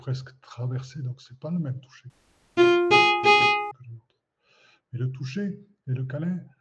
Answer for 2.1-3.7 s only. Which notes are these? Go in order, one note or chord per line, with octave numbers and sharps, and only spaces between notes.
F4
G#4
G#4